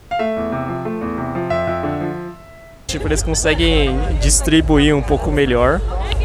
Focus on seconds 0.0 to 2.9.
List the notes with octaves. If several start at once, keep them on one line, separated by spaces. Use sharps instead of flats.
F5
A3 E5
E2
C3
F3
A3
E2
C3
F3
F2 E5
F2
D3
F3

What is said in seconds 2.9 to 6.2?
tipo, eles conseguem distribuir um pouco melhor